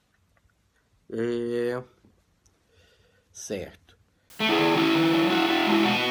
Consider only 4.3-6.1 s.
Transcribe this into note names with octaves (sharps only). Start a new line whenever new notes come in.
A3
E4 G#4
D#3
C#4 E4
D#3
F#3
E4 F#4
E4
G#3 E4
B2 F#4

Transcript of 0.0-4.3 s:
É... Certo.